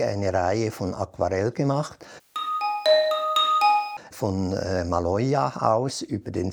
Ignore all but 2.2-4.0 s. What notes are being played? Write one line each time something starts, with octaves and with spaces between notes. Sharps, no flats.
D#6
G#5
D#5
D#6
D#6
G#5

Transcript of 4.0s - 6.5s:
von äh, Maloja aus über den